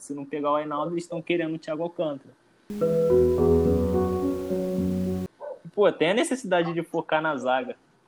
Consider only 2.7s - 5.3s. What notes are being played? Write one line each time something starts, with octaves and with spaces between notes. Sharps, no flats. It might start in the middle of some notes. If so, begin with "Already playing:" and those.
Already playing: G#3
E3 B4
E2 F#4
E2 G#4
F#2 B4
F#4
C#4
F#3 C#5
F#2
F#4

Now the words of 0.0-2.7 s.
Se não pegar o Ainaldo, eles estão querendo o Thiago Alcântara.